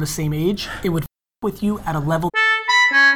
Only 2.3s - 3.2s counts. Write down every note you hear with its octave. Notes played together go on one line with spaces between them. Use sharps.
A4
B5
C#4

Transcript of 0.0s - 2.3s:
the same age, it would with you at a level